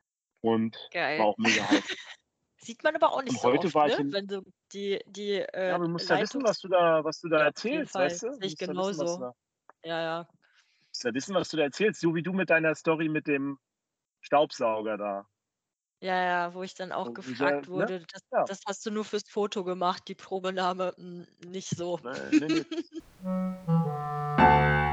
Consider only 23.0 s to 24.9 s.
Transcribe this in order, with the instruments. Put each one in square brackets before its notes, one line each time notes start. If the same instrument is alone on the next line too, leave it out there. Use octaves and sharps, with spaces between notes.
[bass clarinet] F#3
E3
D3
[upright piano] D2 A5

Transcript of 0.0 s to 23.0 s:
Und Geil. war auch mega heiß. Sieht man aber auch nicht und so heute oft, war ne? ich in, wenn du die, die äh, Ja, du musst ja wissen, was du da, was du da ja, erzählst, weißt du? Ich genauso. Ja, ja ja wissen, was du da erzählst, so wie du mit deiner Story mit dem Staubsauger da. Ja, ja, wo ich dann auch so, gefragt dieser, wurde, ne? das, ja. das, hast du nur fürs Foto gemacht, die Probenahme hm, nicht so. Nee, nee, nee.